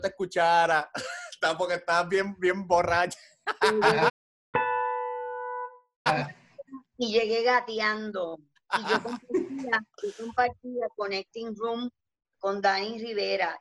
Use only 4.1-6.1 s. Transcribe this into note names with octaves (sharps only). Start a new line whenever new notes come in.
B4 A5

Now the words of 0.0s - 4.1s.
te escuchara, porque estabas bien, bien borracho.